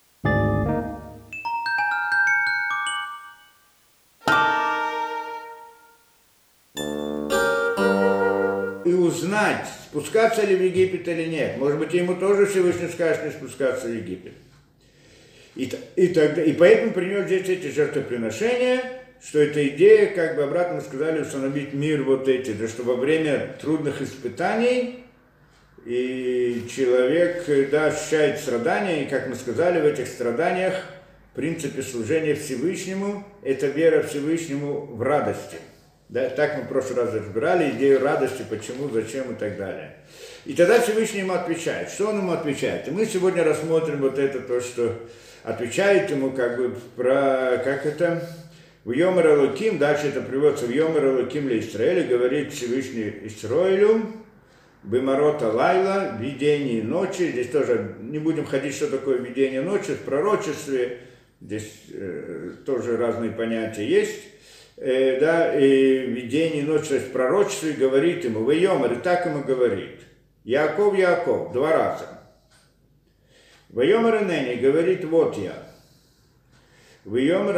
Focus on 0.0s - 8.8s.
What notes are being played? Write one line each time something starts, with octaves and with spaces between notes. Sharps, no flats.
G#1 D2 G#2 G#4 D5 A6
A#3 D#4
E7
A#5
G6
G#5
F6
G6
C#7
F#6
D6
F#7
D#4 A4 A#4 D6 F6
D2 A5
C#4 G4 A#4 G5
G2 G3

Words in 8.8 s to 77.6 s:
и узнать, спускаться ли в Египет или нет. Может быть, ему тоже Всевышний скажет не спускаться в Египет. И, и, тогда, и поэтому принес здесь эти жертвоприношения, что эта идея, как бы обратно сказали, установить мир вот эти, да, что во время трудных испытаний и человек да, ощущает страдания, и как мы сказали, в этих страданиях в принципе служения Всевышнему– это вера Всевышнему в радости– да, так мы в прошлый раз разбирали идею радости, почему, зачем и так далее. И тогда Всевышний ему отвечает. Что он ему отвечает? И мы сегодня рассмотрим вот это то, что отвечает ему как бы про, как это, в Йомер Луким, дальше это приводится в Йомер Луким для Израиля, говорит Всевышний Исраилю, Бемарота Лайла, видение ночи. Здесь тоже не будем ходить, что такое видение ночи, в пророчестве. Здесь э, тоже разные понятия есть э, да, и видение ночи, то есть пророчество, и говорит ему, вы Йомар, и так ему говорит, Яков, Яков, два раза. Вайомар Нени говорит, вот я. Вайомар